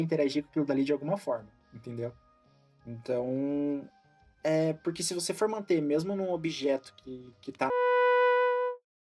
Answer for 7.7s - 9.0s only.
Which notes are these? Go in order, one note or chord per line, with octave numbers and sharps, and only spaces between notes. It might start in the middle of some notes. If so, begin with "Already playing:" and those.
Already playing: B4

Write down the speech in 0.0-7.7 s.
interagir com aquilo dali de alguma forma, entendeu? Então. É porque se você for manter mesmo num objeto que, que tá